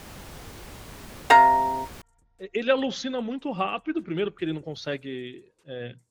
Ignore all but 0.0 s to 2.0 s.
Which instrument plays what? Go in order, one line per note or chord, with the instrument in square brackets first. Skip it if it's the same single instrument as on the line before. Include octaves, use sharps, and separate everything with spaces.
[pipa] C3 F5 A#5